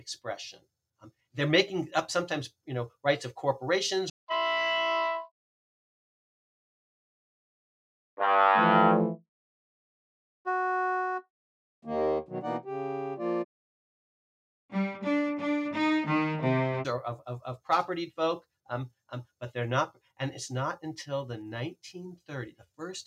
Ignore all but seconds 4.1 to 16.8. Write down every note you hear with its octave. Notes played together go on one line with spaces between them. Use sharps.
E5 B5 C6
G2
E3 F3 A3
F#4
D#2 D#3 A#3
B2 D#3 F#3
B2 E3 A#3 D#4 D5 F#5
C#3 G4
F3 A#3 F4 D5
G3
D4
D4
D#4
D#3
C3